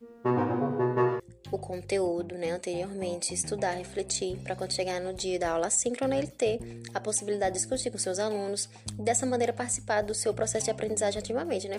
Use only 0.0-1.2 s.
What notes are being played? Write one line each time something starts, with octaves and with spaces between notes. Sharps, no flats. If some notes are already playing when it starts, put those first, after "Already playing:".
Already playing: A#3
B2 B3
G#2 A#3
A#2 B3
C#3
B2
B2 A#3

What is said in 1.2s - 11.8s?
o conteúdo né, anteriormente, estudar, refletir, para quando chegar no dia da aula síncrona ele ter a possibilidade de discutir com seus alunos e dessa maneira participar do seu processo de aprendizagem ativamente, né,